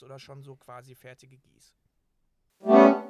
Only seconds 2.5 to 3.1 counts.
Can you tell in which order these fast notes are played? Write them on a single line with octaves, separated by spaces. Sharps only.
G3 A3 B3 C#4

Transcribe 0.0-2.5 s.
oder schon so quasi fertige Gieß?